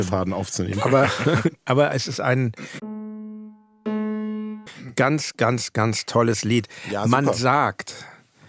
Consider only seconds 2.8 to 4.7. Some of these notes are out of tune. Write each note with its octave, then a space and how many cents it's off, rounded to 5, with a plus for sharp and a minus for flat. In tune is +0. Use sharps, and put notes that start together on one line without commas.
A3 -45
A3 -45